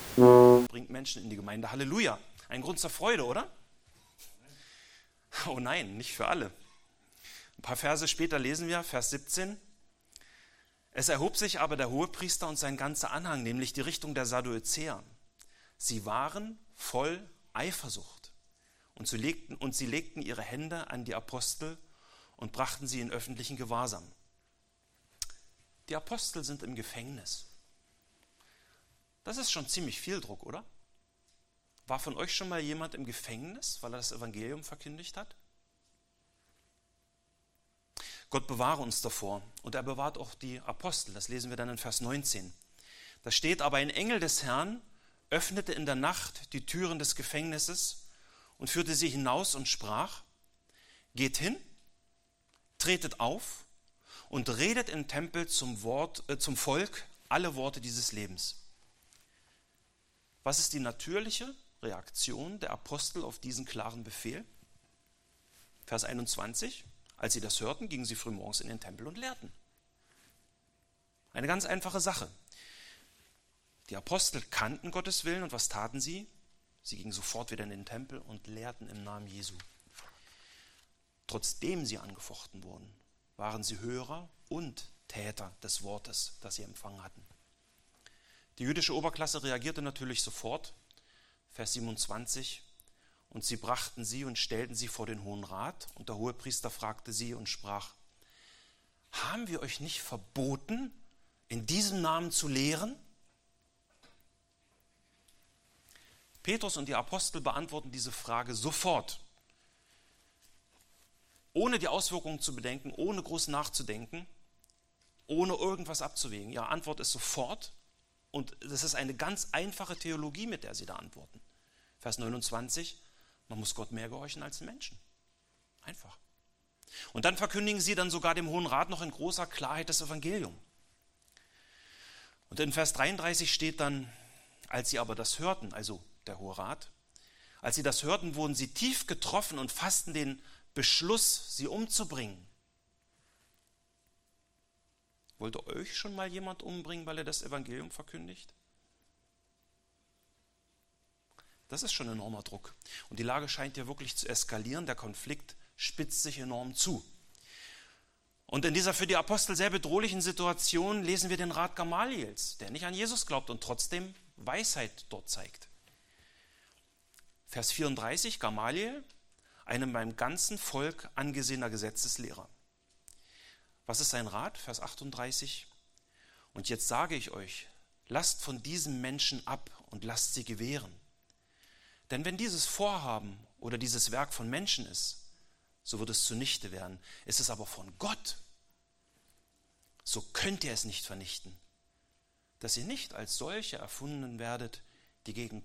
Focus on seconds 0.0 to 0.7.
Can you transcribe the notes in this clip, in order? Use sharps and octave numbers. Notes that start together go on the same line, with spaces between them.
B2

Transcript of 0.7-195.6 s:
bringt Menschen in die Gemeinde. Halleluja. Ein Grund zur Freude, oder? Oh nein, nicht für alle. Ein paar Verse später lesen wir, Vers 17. Es erhob sich aber der Hohepriester und sein ganzer Anhang, nämlich die Richtung der Sadduzäer. Sie waren voll Eifersucht und sie, legten, und sie legten ihre Hände an die Apostel und brachten sie in öffentlichen Gewahrsam. Die Apostel sind im Gefängnis. Das ist schon ziemlich viel Druck, oder? War von euch schon mal jemand im Gefängnis, weil er das Evangelium verkündigt hat? Gott bewahre uns davor und er bewahrt auch die Apostel. Das lesen wir dann in Vers 19. Da steht aber ein Engel des Herrn öffnete in der Nacht die Türen des Gefängnisses und führte sie hinaus und sprach, geht hin, tretet auf und redet im Tempel zum, Wort, äh, zum Volk alle Worte dieses Lebens. Was ist die natürliche Reaktion der Apostel auf diesen klaren Befehl? Vers 21. Als sie das hörten, gingen sie frühmorgens in den Tempel und lehrten. Eine ganz einfache Sache. Die Apostel kannten Gottes Willen und was taten sie? Sie gingen sofort wieder in den Tempel und lehrten im Namen Jesu. Trotzdem sie angefochten wurden, waren sie Hörer und Täter des Wortes, das sie empfangen hatten. Die jüdische Oberklasse reagierte natürlich sofort. Vers 27. Und sie brachten sie und stellten sie vor den Hohen Rat. Und der Hohepriester fragte sie und sprach, haben wir euch nicht verboten, in diesem Namen zu lehren? Petrus und die Apostel beantworten diese Frage sofort, ohne die Auswirkungen zu bedenken, ohne groß nachzudenken, ohne irgendwas abzuwägen. Ihre Antwort ist sofort und das ist eine ganz einfache Theologie, mit der sie da antworten. Vers 29, man muss Gott mehr gehorchen als den Menschen. Einfach. Und dann verkündigen sie dann sogar dem Hohen Rat noch in großer Klarheit das Evangelium. Und in Vers 33 steht dann, als sie aber das hörten, also der Hohe Rat. Als sie das hörten, wurden sie tief getroffen und fassten den Beschluss, sie umzubringen. Wollte euch schon mal jemand umbringen, weil er das Evangelium verkündigt? Das ist schon enormer Druck. Und die Lage scheint ja wirklich zu eskalieren. Der Konflikt spitzt sich enorm zu. Und in dieser für die Apostel sehr bedrohlichen Situation lesen wir den Rat Gamaliels, der nicht an Jesus glaubt und trotzdem Weisheit dort zeigt. Vers 34, Gamaliel, einem beim ganzen Volk angesehener Gesetzeslehrer. Was ist sein Rat? Vers 38. Und jetzt sage ich euch, lasst von diesem Menschen ab und lasst sie gewähren. Denn wenn dieses Vorhaben oder dieses Werk von Menschen ist, so wird es zunichte werden. Ist es aber von Gott, so könnt ihr es nicht vernichten, dass ihr nicht als solche erfunden werdet, die gegen